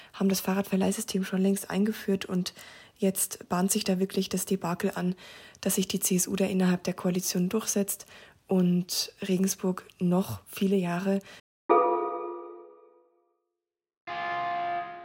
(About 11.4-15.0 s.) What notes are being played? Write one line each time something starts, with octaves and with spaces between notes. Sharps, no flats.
F4 G#4 A4 B4 F5
F4 G#4